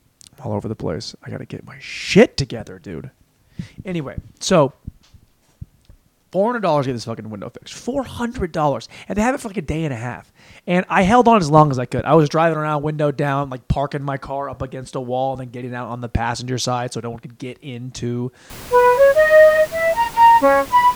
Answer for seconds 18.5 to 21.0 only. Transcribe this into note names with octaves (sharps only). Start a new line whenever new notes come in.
B4
C#5
D#5
E5
A#5
A#5
C#4
B5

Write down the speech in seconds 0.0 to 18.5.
all over the place. I gotta get my shit together, dude. Anyway, so four hundred dollars to get this fucking window fixed. Four hundred dollars, and they have it for like a day and a half. And I held on as long as I could. I was driving around, window down, like parking my car up against a wall, and then getting out on the passenger side so no one could get into